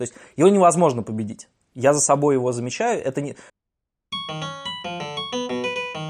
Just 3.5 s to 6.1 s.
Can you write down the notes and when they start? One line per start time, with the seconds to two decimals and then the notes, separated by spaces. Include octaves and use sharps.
4.13 C#6
4.29 D#3
4.42 C#4
4.66 B5
4.85 F3
5.00 D3
5.17 C#6
5.33 B3
5.50 B2
5.64 B4
5.76 B4
5.95 D#3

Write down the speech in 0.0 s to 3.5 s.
То есть его невозможно победить. Я за собой его замечаю. Это не...